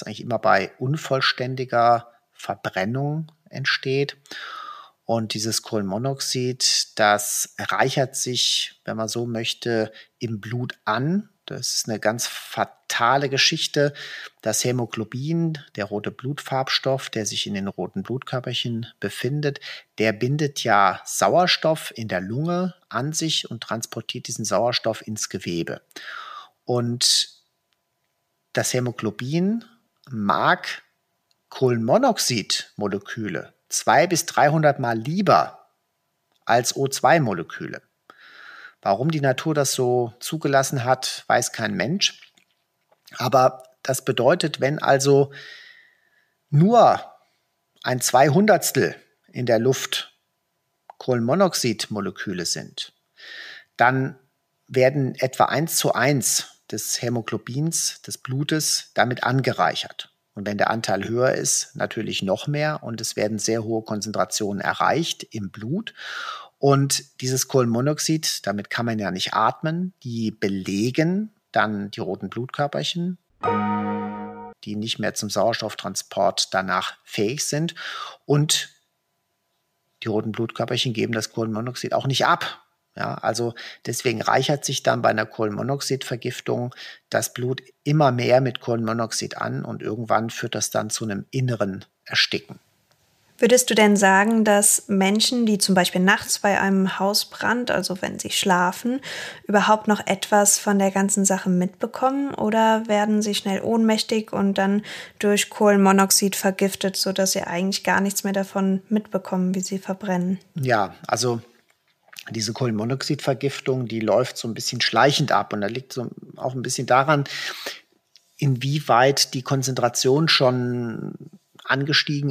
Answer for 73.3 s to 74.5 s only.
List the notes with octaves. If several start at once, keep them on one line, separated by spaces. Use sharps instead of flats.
G#2 A#4 F#5 D#6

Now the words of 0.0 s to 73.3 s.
eigentlich immer bei unvollständiger Verbrennung entsteht. Und dieses Kohlenmonoxid, das reichert sich, wenn man so möchte, im Blut an. Das ist eine ganz fatale Geschichte. Das Hämoglobin, der rote Blutfarbstoff, der sich in den roten Blutkörperchen befindet, der bindet ja Sauerstoff in der Lunge an sich und transportiert diesen Sauerstoff ins Gewebe. Und das Hämoglobin mag Kohlenmonoxidmoleküle zwei bis 300 Mal lieber als O2-Moleküle. Warum die Natur das so zugelassen hat, weiß kein Mensch. Aber das bedeutet, wenn also nur ein Zweihundertstel in der Luft Kohlenmonoxidmoleküle sind, dann werden etwa eins zu eins des Hämoglobins, des Blutes, damit angereichert. Und wenn der Anteil höher ist, natürlich noch mehr und es werden sehr hohe Konzentrationen erreicht im Blut. Und dieses Kohlenmonoxid, damit kann man ja nicht atmen, die belegen dann die roten Blutkörperchen,